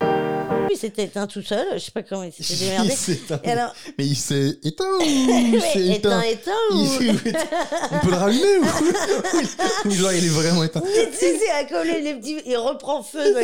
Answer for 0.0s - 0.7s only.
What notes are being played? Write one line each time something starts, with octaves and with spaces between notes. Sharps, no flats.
C3 D#3 G3 A#3 G4
C3 D#3 G3 A#3